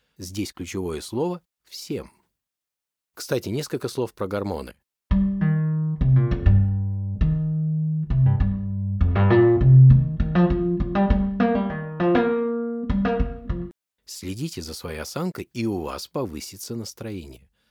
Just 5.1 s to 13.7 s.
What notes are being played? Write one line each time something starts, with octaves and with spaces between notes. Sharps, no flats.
G3
D#3
C3
A#2
F2
G2
D#3
C3
G2
G2
F2
G2
A#2
C3
D#3
D#3
F3
F3
F3
G3
G3
A#3
G3
D#3
F3
A#3
G3
A#3
A#3
F3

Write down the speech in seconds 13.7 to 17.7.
Следите за своей осанкой, и у вас повысится настроение.